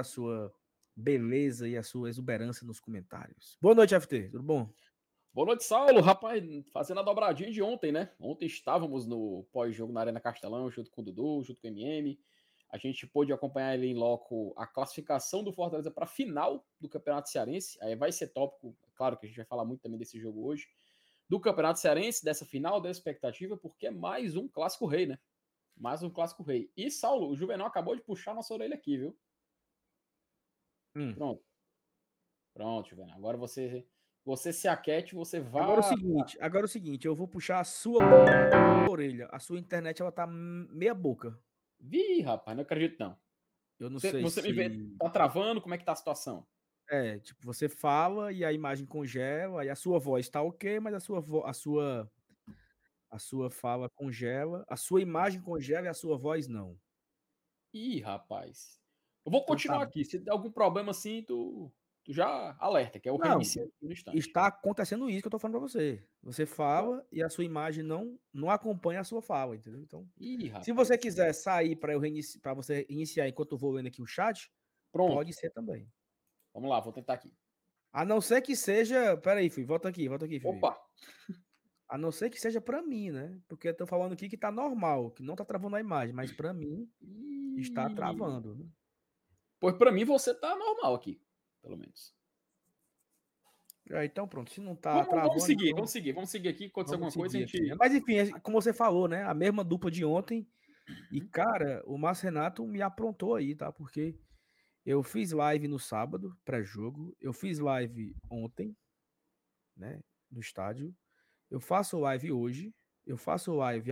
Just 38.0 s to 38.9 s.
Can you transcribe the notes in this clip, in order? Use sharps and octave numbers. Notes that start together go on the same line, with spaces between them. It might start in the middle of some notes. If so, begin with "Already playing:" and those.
Already playing: D2 C3 G3
C5
D#5
D5
A#1 A2 F#3 D5